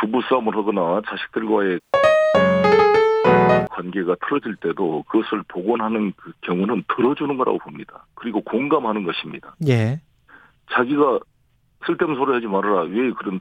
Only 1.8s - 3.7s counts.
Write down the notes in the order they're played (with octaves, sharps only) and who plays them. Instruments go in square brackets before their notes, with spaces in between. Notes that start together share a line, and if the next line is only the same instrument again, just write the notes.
[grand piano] C#5
D#5
F#2 C#3 G#3 C#5
G#4
A4
G#4
A4
E2 B2 F#3 A3 B4
D#5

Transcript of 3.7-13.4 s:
관계가 틀어질 때도 그것을 복원하는 그 경우는 들어주는 거라고 봅니다. 그리고 공감하는 것입니다. 예. 자기가 쓸데없는 소리 하지 말아라. 왜 그런